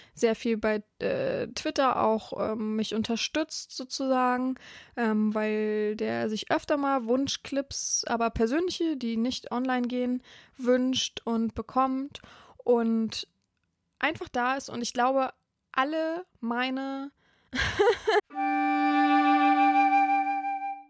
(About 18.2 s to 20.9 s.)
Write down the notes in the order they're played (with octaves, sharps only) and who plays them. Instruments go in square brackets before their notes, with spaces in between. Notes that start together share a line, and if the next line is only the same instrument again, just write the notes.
[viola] D4 [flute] G5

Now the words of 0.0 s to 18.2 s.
sehr viel bei äh, Twitter auch ähm, mich unterstützt sozusagen, ähm, weil der sich öfter mal Wunschclips, aber persönliche, die nicht online gehen, wünscht und bekommt und einfach da ist und ich glaube, alle meine